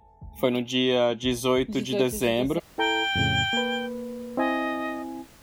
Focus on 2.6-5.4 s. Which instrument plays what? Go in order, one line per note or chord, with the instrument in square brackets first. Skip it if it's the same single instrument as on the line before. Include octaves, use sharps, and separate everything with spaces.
[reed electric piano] E4 A4 A#5 [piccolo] G5
[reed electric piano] F2 A2 C#3
A#3 B4
[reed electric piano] C4 E4 G#5 [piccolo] D#5